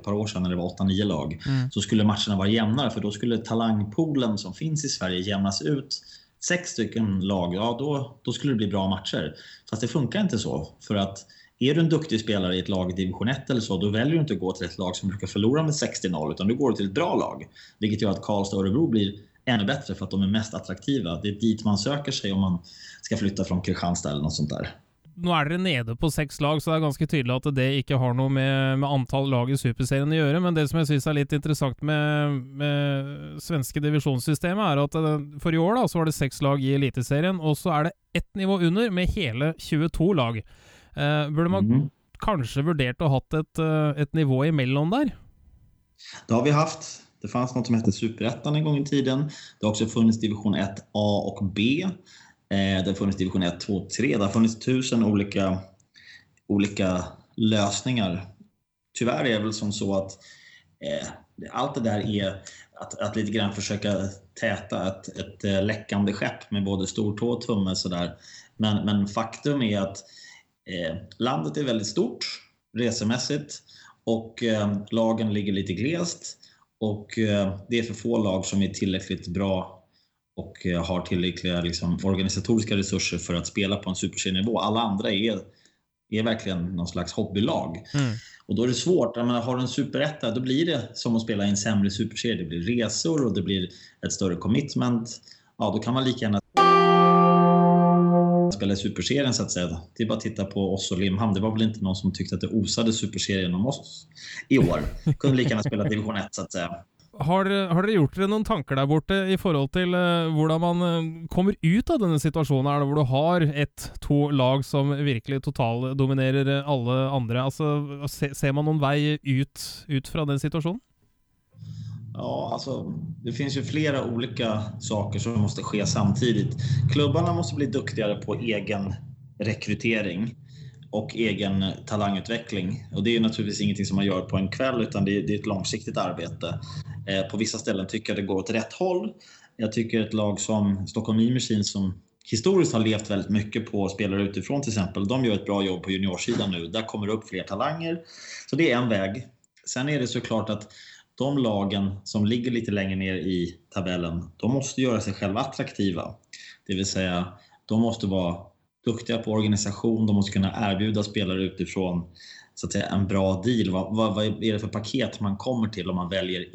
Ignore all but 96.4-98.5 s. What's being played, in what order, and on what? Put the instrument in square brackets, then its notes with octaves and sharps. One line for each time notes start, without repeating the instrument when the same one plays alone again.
[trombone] F3 [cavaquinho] G4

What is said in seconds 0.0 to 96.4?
par år sedan när det var 8-9 lag, mm. så skulle matcherna vara jämnare för då skulle talangpoolen som finns i Sverige jämnas ut. Sex stycken lag, ja då, då skulle det bli bra matcher. Fast det funkar inte så. För att är du en duktig spelare i ett lag i division 1 eller så, då väljer du inte att gå till ett lag som brukar förlora med 60-0, utan du går till ett bra lag. Vilket gör att Karlstad och Örebro blir ännu bättre för att de är mest attraktiva. Det är dit man söker sig om man ska flytta från Kristianstad eller något sånt där. Nå er dere nede på seks lag, så det er ganske tydelig at det ikke har noe med, med antall lag i Superserien å gjøre. Men det som jeg syns er litt interessant med, med svenske divisjonssystemet, er at for i år da, så var det seks lag i Eliteserien, og så er det ett nivå under med hele 22 lag. Eh, burde man mm -hmm. kanskje vurdert å hatt et, eh, et nivå imellom der? Det har vi hatt. Det fanns något som hette Superettan en gång i tiden. Det har också funnits division 1A och B. Eh, det har funnits division 1, 2, 3. Det har funnits tusen olika, olika lösningar. Tyvärr är det väl som så att eh, allt det där är att, att lite grann försöka täta ett, ett eh, läckande skepp med både stortå och tumme. Sådär. Men, men faktum är att eh, landet är väldigt stort resemässigt och eh, lagen ligger lite glest. Och eh, det är för få lag som är tillräckligt bra och eh, har tillräckliga liksom, organisatoriska resurser för att spela på en superserienivå. Alla andra är, är verkligen någon slags hobbylag. Mm. Och då är det svårt. Jag menar, har du en superetta, då blir det som att spela i en sämre superserie. Det blir resor och det blir ett större commitment. Ja, då kan man lika gärna